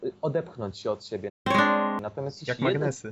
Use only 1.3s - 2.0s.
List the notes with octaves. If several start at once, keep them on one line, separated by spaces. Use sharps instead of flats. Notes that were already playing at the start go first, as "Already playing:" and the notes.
G#3 C4 D4 C#5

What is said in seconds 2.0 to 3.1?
Natomiast jeśli Jak jeden magnesy.